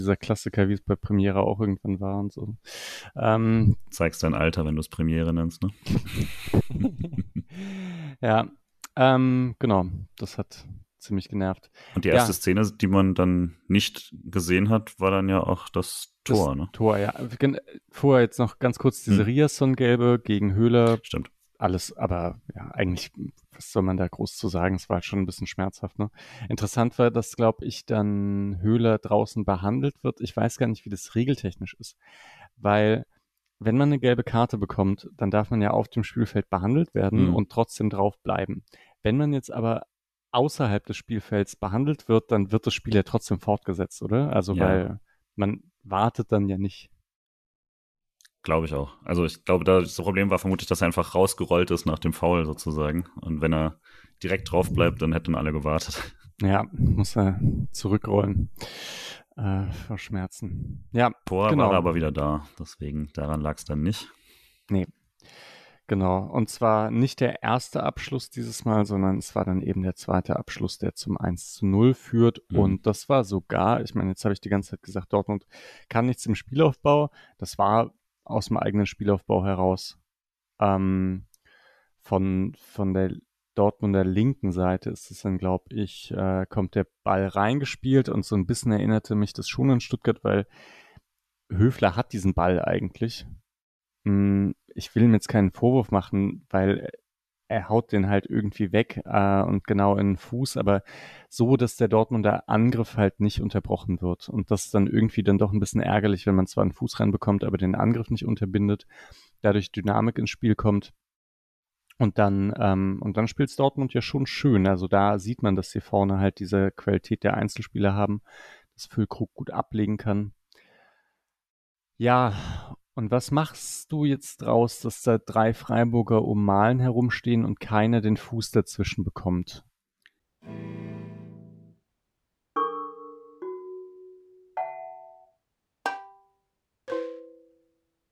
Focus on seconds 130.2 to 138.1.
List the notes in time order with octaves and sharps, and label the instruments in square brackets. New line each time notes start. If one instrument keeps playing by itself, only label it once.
[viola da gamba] E2 A2 G3
[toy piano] D4 A4 A#4 C#6 D#6 E6
F#4
E5 F#5 A5
[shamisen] G4 [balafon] B5
[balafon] E4 B4 C5